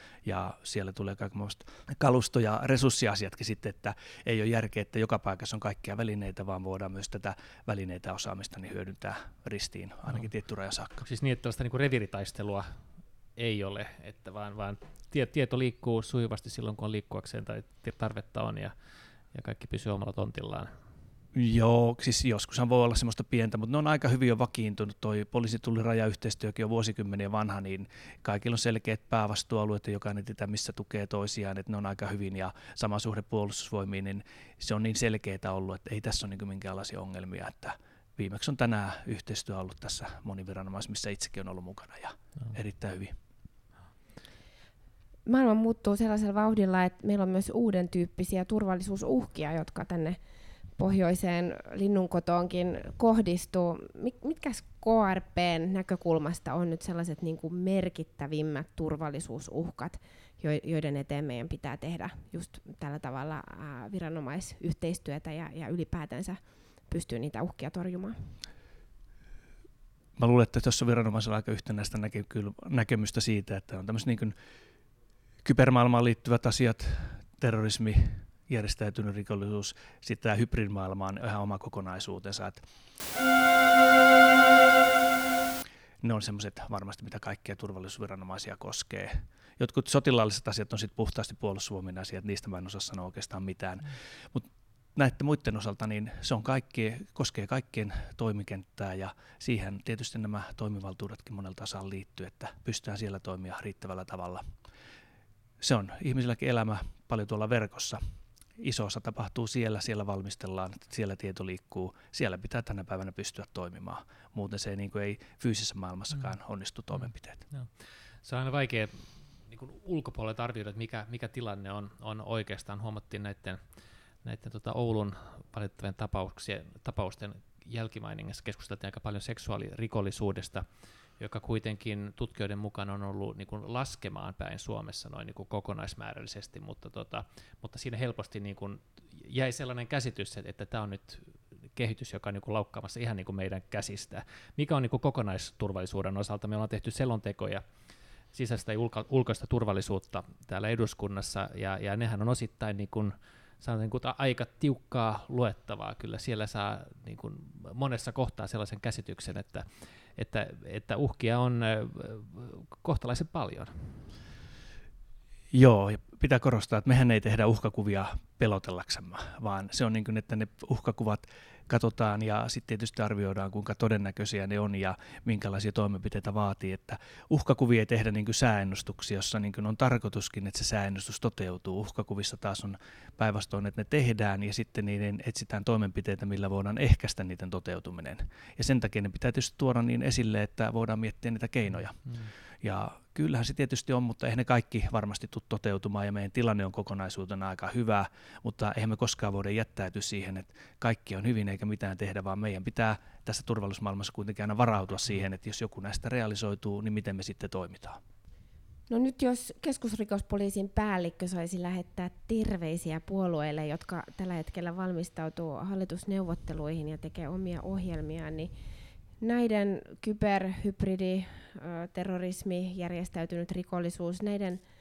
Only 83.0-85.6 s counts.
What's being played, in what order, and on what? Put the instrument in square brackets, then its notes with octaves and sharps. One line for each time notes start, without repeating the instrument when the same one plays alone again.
[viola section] C4 F5 F#5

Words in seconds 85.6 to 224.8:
ne on semmoiset varmasti, mitä kaikkia turvallisuusviranomaisia koskee. Jotkut sotilaalliset asiat on sitten puhtaasti puolustusvoimien asiat, niistä mä en osaa sanoa oikeastaan mitään. Mm. Mutta näiden muiden osalta niin se on kaikki, koskee kaikkien toimikenttää ja siihen tietysti nämä toimivaltuudetkin monelta tasolla liittyy, että pystytään siellä toimia riittävällä tavalla. Se on ihmisilläkin elämä paljon tuolla verkossa iso osa tapahtuu siellä, siellä valmistellaan, siellä tieto liikkuu, siellä pitää tänä päivänä pystyä toimimaan. Muuten se ei, niin kuin ei fyysisessä maailmassakaan mm. onnistu toimenpiteet. No. Se on aina vaikea niin kuin ulkopuolelta arvioida, että mikä, mikä tilanne on, on oikeastaan. Huomattiin näiden, näiden tota Oulun valitettavien tapauksien, tapausten jälkimainingissa keskusteltiin aika paljon seksuaalirikollisuudesta, joka kuitenkin tutkijoiden mukaan on ollut niin kuin laskemaan päin Suomessa noin niin kuin kokonaismäärällisesti, mutta, tota, mutta siinä helposti niin kuin jäi sellainen käsitys, että, että tämä on nyt kehitys, joka on niin kuin laukkaamassa ihan niin kuin meidän käsistä. Mikä on niin kuin kokonaisturvallisuuden osalta? Me ollaan tehty selontekoja sisäistä ja ulko- ulkoista turvallisuutta täällä eduskunnassa, ja, ja nehän on osittain niin kuin, sanotaan, niin aika tiukkaa luettavaa. Kyllä siellä saa niin kuin monessa kohtaa sellaisen käsityksen, että, että, että uhkia on kohtalaisen paljon. Joo, ja pitää korostaa, että mehän ei tehdä uhkakuvia pelotellaksemme, vaan se on niin kuin, että ne uhkakuvat katsotaan ja sitten tietysti arvioidaan, kuinka todennäköisiä ne on ja minkälaisia toimenpiteitä vaatii. Että uhkakuvia ei tehdä niin kuin sääennustuksia, jossa niin kuin on tarkoituskin, että se sääennustus toteutuu. Uhkakuvissa taas on päinvastoin, että ne tehdään ja sitten niiden etsitään toimenpiteitä, millä voidaan ehkäistä niiden toteutuminen. Ja sen takia ne pitää tietysti tuoda niin esille, että voidaan miettiä niitä keinoja. Mm. Ja kyllähän se tietysti on, mutta eihän ne kaikki varmasti tule toteutumaan ja meidän tilanne on kokonaisuutena aika hyvä, mutta eihän me koskaan voida jättäytyä siihen, että kaikki on hyvin eikä mitään tehdä, vaan meidän pitää tässä turvallisuusmaailmassa kuitenkin aina varautua siihen, että jos joku näistä realisoituu, niin miten me sitten toimitaan. No nyt jos keskusrikospoliisin päällikkö saisi lähettää terveisiä puolueille, jotka tällä hetkellä valmistautuu hallitusneuvotteluihin ja tekee omia ohjelmia, niin näiden kyber, hybridi, terrorismi, järjestäytynyt rikollisuus, näiden